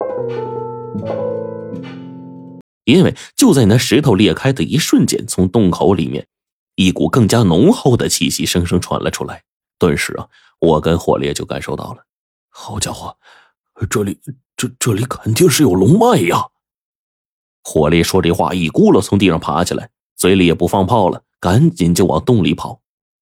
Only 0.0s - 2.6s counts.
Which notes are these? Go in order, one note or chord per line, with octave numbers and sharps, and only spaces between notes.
C5
B4
B2 A#4
A4
A#4
A4
A2 E3
C#5
C5
B4
A#4
A4
C3 F3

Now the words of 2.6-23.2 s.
因为就在那石头裂开的一瞬间，从洞口里面一股更加浓厚的气息生生传了出来。顿时啊，我跟火烈就感受到了，好家伙，这里这这里肯定是有龙脉呀！火烈说这话，一咕噜从地上爬起来，嘴里也不放炮了，赶紧就往洞里跑。